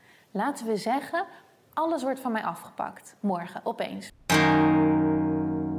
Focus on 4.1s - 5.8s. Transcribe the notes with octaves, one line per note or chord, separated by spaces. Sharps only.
F#2 D#3 A#3